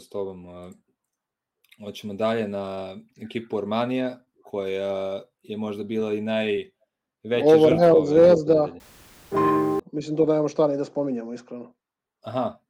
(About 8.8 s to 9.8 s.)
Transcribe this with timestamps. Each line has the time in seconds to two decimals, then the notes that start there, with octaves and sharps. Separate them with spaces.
9.32 A2 D#3 G4 C6